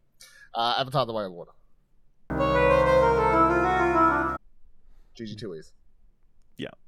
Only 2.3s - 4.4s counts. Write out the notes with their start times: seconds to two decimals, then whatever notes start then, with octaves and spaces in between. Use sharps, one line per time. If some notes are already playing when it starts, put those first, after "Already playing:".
Already playing: C2 C3 D#3 G3
2.39 C#5
2.55 B4
2.70 C5
2.85 C5
3.02 A#4
3.17 A4
3.32 E4
3.48 F4
3.64 F#4
3.79 F4
3.94 E4
4.10 D4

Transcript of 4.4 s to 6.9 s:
GG two E's. Yeah,